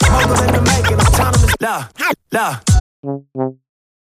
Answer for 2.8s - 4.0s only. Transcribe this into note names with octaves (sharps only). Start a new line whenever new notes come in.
C#3
C3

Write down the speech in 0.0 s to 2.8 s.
Mogul in the making, autonomous. La, la.